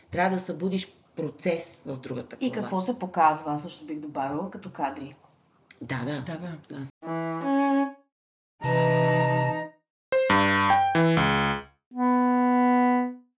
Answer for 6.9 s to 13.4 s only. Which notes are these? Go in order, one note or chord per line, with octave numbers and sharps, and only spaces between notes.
E3
C#4
C3 E3 D#4 B4 A5 A#5
C5
G2
G5
E3
C#2
B3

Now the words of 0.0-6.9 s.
трябва да събудиш процес в другата глава. И какво се показва, аз също бих добавила, като кадри. Да, да. Да, да.